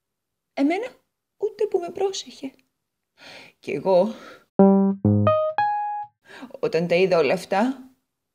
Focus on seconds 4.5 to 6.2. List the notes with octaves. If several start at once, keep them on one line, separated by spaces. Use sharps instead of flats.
G3
G#2
D#5
G#5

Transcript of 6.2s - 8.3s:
όταν τα είδα όλα αυτά,